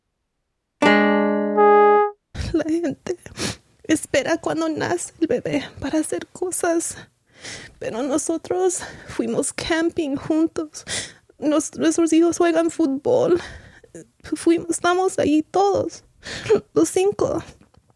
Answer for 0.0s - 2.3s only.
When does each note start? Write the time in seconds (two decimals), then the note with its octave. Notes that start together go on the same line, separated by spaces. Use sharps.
0.82 G#3 D4
1.57 G#4